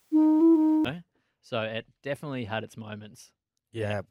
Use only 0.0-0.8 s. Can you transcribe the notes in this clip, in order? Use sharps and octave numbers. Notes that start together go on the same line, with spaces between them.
D#4
E4
D#4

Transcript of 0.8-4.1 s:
know? So it definitely had its moments. Yeah.